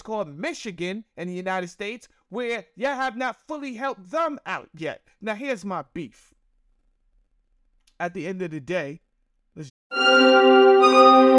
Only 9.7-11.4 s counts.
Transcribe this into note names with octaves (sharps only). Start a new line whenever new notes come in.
C4 G4 F6
C4 G4 D#6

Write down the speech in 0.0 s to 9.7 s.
called Michigan in the United States where y'all have not fully helped them out yet. Now, here's my beef. At the end of the day, let's